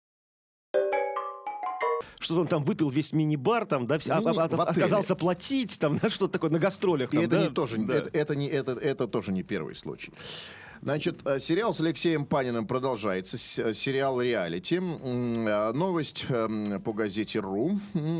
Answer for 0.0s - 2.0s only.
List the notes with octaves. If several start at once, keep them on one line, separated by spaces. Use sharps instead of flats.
G4 C5 D5
B4 C#5 G#5 G#6 C#7
C6 D6
G#5
F#5 C6
A#4 D#5 B5 C#6 A#6 C7